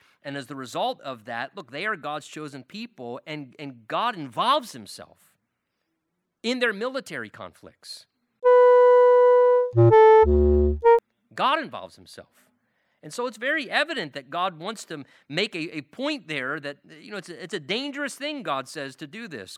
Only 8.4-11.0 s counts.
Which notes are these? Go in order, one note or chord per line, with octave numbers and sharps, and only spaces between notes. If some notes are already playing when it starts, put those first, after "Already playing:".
B4
A#2
A4
D2
A#4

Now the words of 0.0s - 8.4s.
And as the result of that, look, they are God's chosen people, and, and God involves himself in their military conflicts.